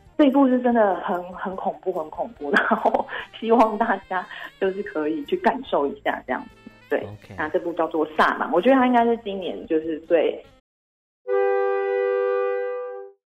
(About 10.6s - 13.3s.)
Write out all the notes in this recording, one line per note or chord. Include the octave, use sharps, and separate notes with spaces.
G4 B4